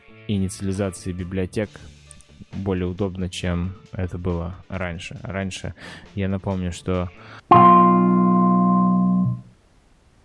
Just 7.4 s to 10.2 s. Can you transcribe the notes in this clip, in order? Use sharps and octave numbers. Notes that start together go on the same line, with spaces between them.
B1 F4